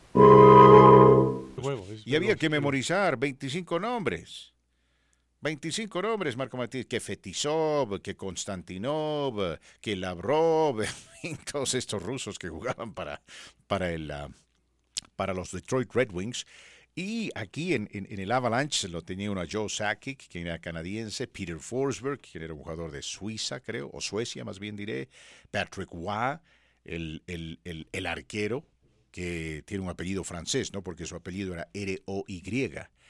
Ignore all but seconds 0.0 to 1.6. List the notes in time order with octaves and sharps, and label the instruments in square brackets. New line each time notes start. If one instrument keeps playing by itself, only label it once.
[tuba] C2 [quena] G#4 [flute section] B5 C6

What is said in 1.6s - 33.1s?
juego. Y había que memorizar 25 nombres. 25 nombres, Marco Martínez, que Fetisov, que Konstantinov, que Lavrov, todos estos rusos que jugaban para, para, el, ah, para los Detroit Red Wings. Y aquí en, el Avalanche lo tenía uno a Joe Sakic, quien era canadiense, Peter Forsberg, quien era un jugador de Suiza, creo, o Suecia más bien diré, Patrick Waugh, el, arquero, que tiene un apellido francés, ¿no? Porque su apellido era R-O-Y.